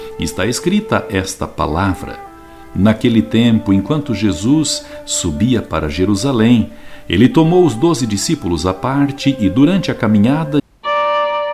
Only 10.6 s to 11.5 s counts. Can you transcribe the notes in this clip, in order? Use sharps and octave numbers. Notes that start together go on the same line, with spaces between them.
D5 A#5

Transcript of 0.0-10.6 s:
está escrita esta palavra. Naquele tempo, enquanto Jesus subia para Jerusalém, ele tomou os doze discípulos à parte e, durante a caminhada,